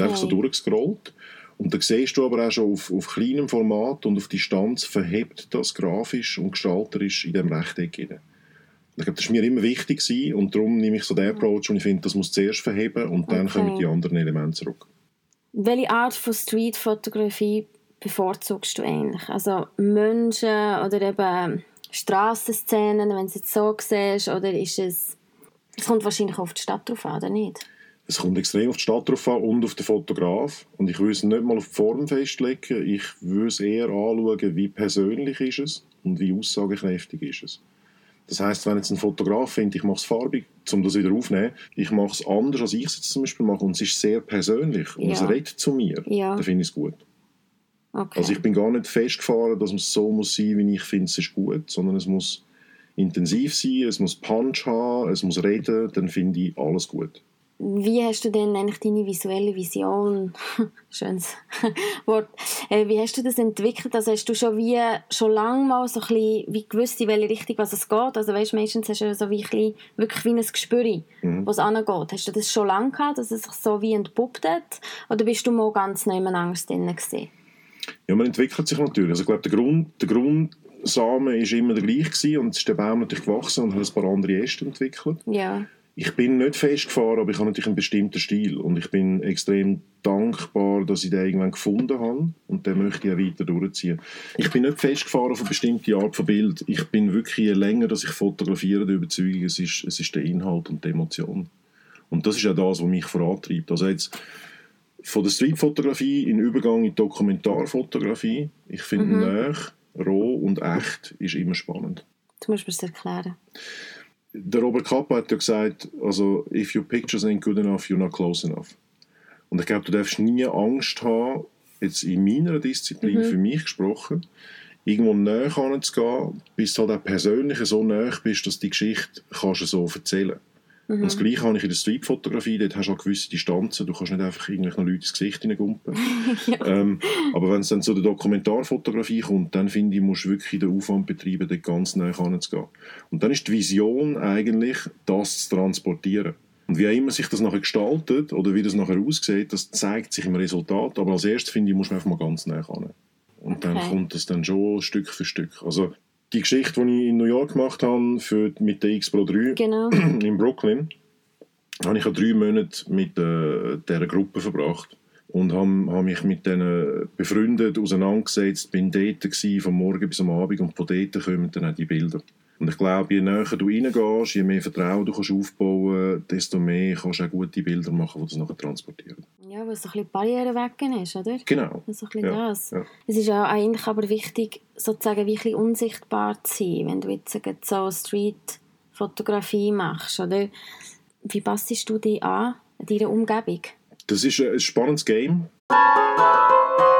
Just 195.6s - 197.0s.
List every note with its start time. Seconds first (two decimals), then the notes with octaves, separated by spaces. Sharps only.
195.70 C#4 B4 G#5 A5
195.96 G#4 C#5
196.17 B4 E5 A5 E6
196.33 D#5
196.49 C5
196.78 C#5 D#5 F#5 C6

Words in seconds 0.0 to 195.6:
wird einfach so durchgescrollt. Und dann siehst du aber auch schon auf, auf kleinem Format und auf Distanz verhebt das grafisch und gestalterisch in diesem Rechteck rein. Ich glaube, das war mir immer wichtig gewesen, und darum nehme ich so den Approach und ich finde, das muss zuerst verheben und dann okay. kommen die anderen Elemente zurück. Welche Art von Streetfotografie bevorzugst du eigentlich? Also Menschen oder eben Strassenszenen, wenn du es jetzt so siehst, oder ist es... Es kommt wahrscheinlich auf die Stadt drauf an, oder nicht? Es kommt extrem auf die Stadt drauf an und auf den Fotograf. Und ich würde es nicht mal auf die Form festlegen. Ich würde es eher anschauen, wie persönlich ist es und wie aussagekräftig ist es. Das heißt, wenn jetzt ein Fotograf findet, ich mache es farbig, um das wieder aufzunehmen, ich mache es anders, als ich es zum Beispiel mache, und es ist sehr persönlich und ja. es redet zu mir, ja. dann finde ich es gut. Okay. Also ich bin gar nicht festgefahren, dass es so muss sein, wie ich finde, es ist gut, sondern es muss intensiv sein, es muss Punch haben, es muss reden, dann finde ich alles gut. Wie hast du denn eigentlich deine visuelle Vision, schönes Wort, äh, wie hast du das entwickelt? Also hast du schon wie, schon lange mal so ein bisschen, wie gewusst, in welche Richtung was es geht? Also weißt, meistens hast du so wie ein bisschen, wirklich wie ein Gespür, mhm. was angeht. Hast du das schon lange gehabt, dass es sich so wie entpuppt hat? Oder bist du mal ganz neu anders drin gewesen? Ja, man entwickelt sich natürlich. Also ich glaube, der Grund, der Grundsamen ist immer der gleiche gewesen und es ist der Baum natürlich gewachsen und hat ein paar andere Äste entwickelt. Ja. Ich bin nicht festgefahren, aber ich habe natürlich einen bestimmten Stil und ich bin extrem dankbar, dass ich den irgendwann gefunden habe und den möchte ich auch weiter durchziehen. Ich bin nicht festgefahren auf eine bestimmte Art von Bild. Ich bin wirklich, je länger dass ich fotografiere, der Überzeugung, es ist, es ist der Inhalt und die Emotion. Und das ist auch das, was mich vorantreibt. Also jetzt, von der Streetfotografie in Übergang in die Dokumentarfotografie. Ich finde mhm. näher roh und echt, ist immer spannend. Du musst mir das erklären. Der Robert Kappa hat ja gesagt, also, if your pictures ain't good enough, you're not close enough. Und ich glaube, du darfst nie Angst haben, jetzt in meiner Disziplin mhm. für mich gesprochen, irgendwo näher anzugehen, bis du halt auch persönlich so näher bist, dass du die Geschichte kannst so erzählen kannst. Mhm. Und das Gleiche habe ich in der Streetfotografie, dort hast du auch gewisse Distanzen, du kannst nicht einfach irgendwelchen Leuten ins Gesicht hineingumpen. ja. ähm, aber wenn es dann zu der Dokumentarfotografie kommt, dann finde ich, musst du wirklich den Aufwand betreiben, dort ganz nah heranzugehen. Und dann ist die Vision eigentlich, das zu transportieren. Und wie auch immer sich das nachher gestaltet oder wie das nachher aussieht, das zeigt sich im Resultat. Aber als erstes, finde ich, muss man einfach mal ganz nah ran. Und okay. dann kommt das dann schon Stück für Stück. Also die Geschichte, die ich in New York gemacht habe für, mit der X Pro 3 genau. in Brooklyn, habe ich drei Monate mit äh, dieser Gruppe verbracht und habe, habe mich mit denen befreundet, auseinandergesetzt, bin dort gewesen, von morgen bis am Abend und von dort kommen dann auch die Bilder. Und ich glaube, je näher du reingehst, je mehr Vertrauen du kannst aufbauen desto mehr kannst du auch gute Bilder machen, die das nachher transportieren. Ja, weil so ein bisschen Barriere weg ist, oder? Genau. So ein bisschen ja. das. Ja. Es ist ja eigentlich aber wichtig, sozusagen wirklich unsichtbar zu sein, wenn du jetzt so Street-Fotografie machst, oder? Wie passest du dich an, an deine Umgebung? Das ist ein spannendes Game.